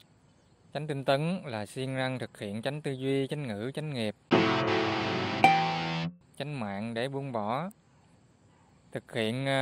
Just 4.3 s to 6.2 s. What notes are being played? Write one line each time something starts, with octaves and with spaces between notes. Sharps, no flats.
F2 A2 C3 F#3
G#2 C3
E2 G5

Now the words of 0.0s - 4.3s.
Chánh tinh tấn là siêng năng thực hiện chánh tư duy, chánh ngữ, chánh nghiệp,